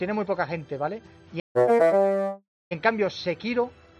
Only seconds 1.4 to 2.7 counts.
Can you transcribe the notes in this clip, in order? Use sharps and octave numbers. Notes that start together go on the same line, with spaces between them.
B2
A#3
E3
G3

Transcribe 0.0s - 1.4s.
tiene muy poca gente, ¿vale? Y